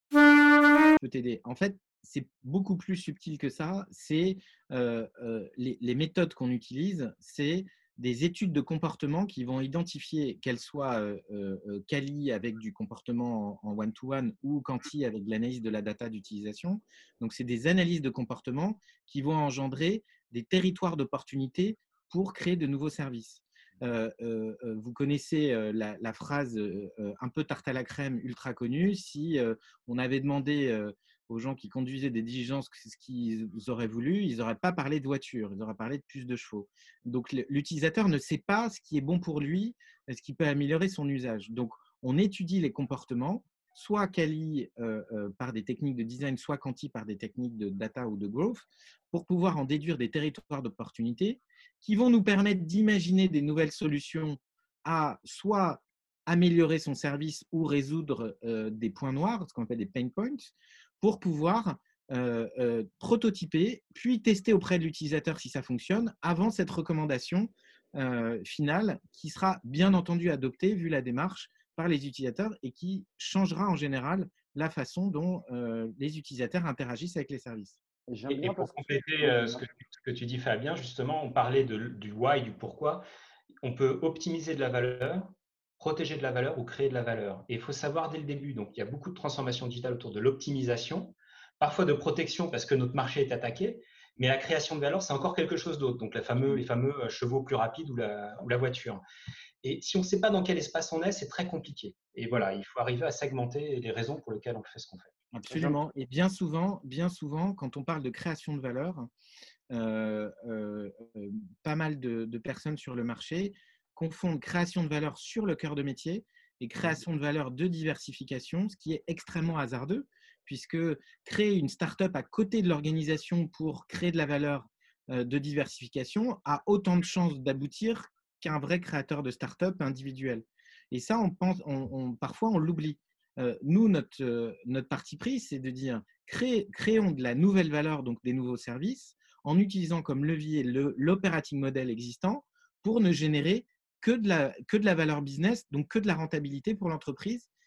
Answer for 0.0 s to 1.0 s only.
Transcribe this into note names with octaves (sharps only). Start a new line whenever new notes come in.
D4
D4
D#4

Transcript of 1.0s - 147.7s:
peux t'aider. En fait, c'est beaucoup plus subtil que ça. C'est euh, les, les, méthodes qu'on utilise, c'est des études de comportement qui vont identifier qu'elles soient euh, euh, Kali avec du comportement en one-to-one ou Quanti avec l'analyse de la data d'utilisation. Donc, c'est des analyses de comportement qui vont engendrer des territoires d'opportunité pour créer de nouveaux services. Euh, vous connaissez la, phrase un peu tarte à la crème ultra connue. Si on avait demandé aux gens qui conduisaient des diligences ce qu'ils auraient voulu, ils n'auraient pas parlé de voiture, ils auraient parlé de plus de chevaux. Donc l'utilisateur ne sait pas ce qui est bon pour lui, ce qui peut améliorer son usage. Donc on étudie les comportements, soit quali euh, euh, par des techniques de design, soit quanti par des techniques de data ou de growth, pour pouvoir en déduire des territoires d'opportunité qui vont nous permettre d'imaginer des nouvelles solutions à soit améliorer son service ou résoudre euh, des points noirs, ce qu'on appelle des pain points, pour pouvoir prototyper, puis tester auprès de l'utilisateur si ça fonctionne, avant cette recommandation euh, finale qui sera bien entendu adoptée, vu la démarche, par les utilisateurs et qui changera en général la façon dont les utilisateurs interagissent avec les services. Et, pour compléter ce, que, tu dis, Fabien, justement, on parlait de, du why, du pourquoi. On peut optimiser de la valeur, protéger de la valeur ou créer de la valeur. Et il faut savoir dès le début, donc il y a beaucoup de transformations digitales autour de l'optimisation, parfois de protection parce que notre marché est attaqué, mais la création de valeur, c'est encore quelque chose d'autre, donc les fameux, euh, chevaux plus rapides ou la, voiture. Et si on ne sait pas dans quel espace on est, c'est très compliqué. Et voilà, il faut arriver à segmenter les raisons pour lesquelles on fait ce qu'on fait. Absolument. Et bien souvent, bien souvent, quand on parle de création de valeur, euh, euh, pas mal de, de, personnes sur le marché confondre création de valeur sur le cœur de métier et création de valeur de diversification, ce qui est extrêmement hasardeux, puisque créer une start-up à côté de l'organisation pour créer de la valeur euh, de diversification a autant de chances d'aboutir qu'un vrai créateur de start-up individuel. Et ça, on pense, on, parfois, on l'oublie. Euh, nous, notre, euh, notre parti pris, c'est de dire créons de la nouvelle valeur, donc des nouveaux services, en utilisant comme levier l'operating model existant pour ne générer que de, la, que de la valeur business, donc que de la rentabilité pour l'entreprise